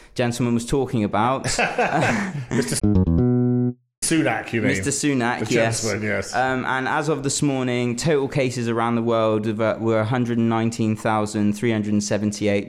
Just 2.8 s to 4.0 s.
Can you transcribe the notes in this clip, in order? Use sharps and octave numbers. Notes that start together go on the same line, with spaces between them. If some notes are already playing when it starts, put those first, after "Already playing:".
G#2
F#2
E2
B2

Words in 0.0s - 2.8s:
gentleman was talking about. Mr.